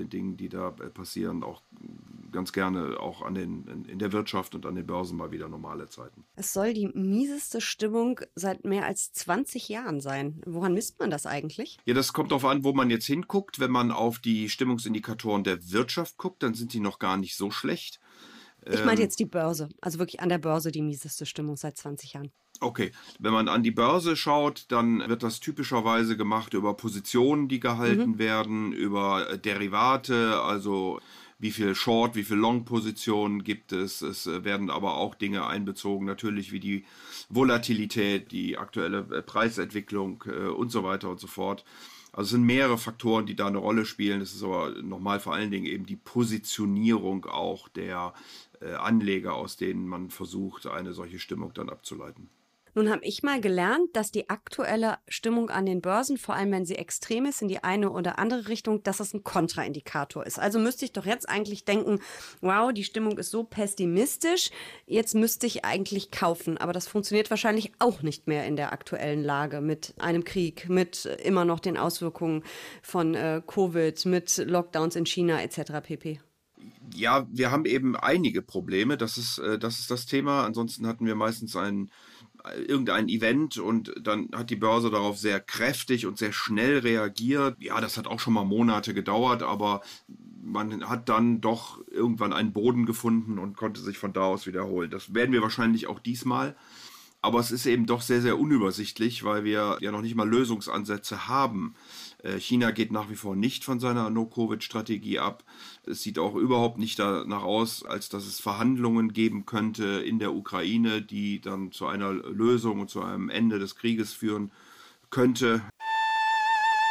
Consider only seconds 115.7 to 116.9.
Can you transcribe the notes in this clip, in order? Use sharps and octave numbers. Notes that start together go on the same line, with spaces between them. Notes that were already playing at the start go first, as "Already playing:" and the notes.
A5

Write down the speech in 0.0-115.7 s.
den Dingen, die da passieren, auch ganz gerne auch an den, in der Wirtschaft und an den Börsen mal wieder normale Zeiten. Es soll die mieseste Stimmung seit mehr als 20 Jahren sein. Woran misst man das eigentlich? Ja, das kommt darauf an, wo man jetzt hinguckt. Wenn man auf die Stimmungsindikatoren der Wirtschaft guckt, dann sind die noch gar nicht so schlecht. Ich meine ähm, jetzt die Börse, also wirklich an der Börse die mieseste Stimmung seit 20 Jahren. Okay, wenn man an die Börse schaut, dann wird das typischerweise gemacht über Positionen, die gehalten mhm. werden, über äh, Derivate, also wie viel Short, wie viel Long-Positionen gibt es. Es äh, werden aber auch Dinge einbezogen, natürlich wie die Volatilität, die aktuelle äh, Preisentwicklung und so weiter und so fort. Also es sind mehrere Faktoren, die da eine Rolle spielen. Es ist aber nochmal vor allen Dingen eben die Positionierung auch der äh, Anleger, aus denen man versucht, eine solche Stimmung dann abzuleiten. Nun habe ich mal gelernt, dass die aktuelle Stimmung an den Börsen, vor allem wenn sie extrem ist in die eine oder andere Richtung, dass das ein Kontraindikator ist. Also müsste ich doch jetzt eigentlich denken, wow, die Stimmung ist so pessimistisch, jetzt müsste ich eigentlich kaufen. Aber das funktioniert wahrscheinlich auch nicht mehr in der aktuellen Lage mit einem Krieg, mit immer noch den Auswirkungen von äh, Covid, mit Lockdowns in China etc. pp. Ja, wir haben eben einige Probleme. Das ist, äh, das ist das Thema. Ansonsten hatten wir meistens einen irgendein Event und dann hat die Börse darauf sehr kräftig und sehr schnell reagiert. Ja, das hat auch schon mal Monate gedauert, aber man hat dann doch irgendwann einen Boden gefunden und konnte sich von da aus wiederholen. Das werden wir wahrscheinlich auch diesmal. Aber es ist eben doch sehr, sehr unübersichtlich, weil wir ja noch nicht mal Lösungsansätze haben. Äh, China geht nach wie vor nicht von seiner No-Covid-Strategie ab. Es sieht auch überhaupt nicht danach aus, als dass es Verhandlungen geben könnte in der Ukraine, die dann zu einer Lösung und zu einem Ende des Krieges führen könnte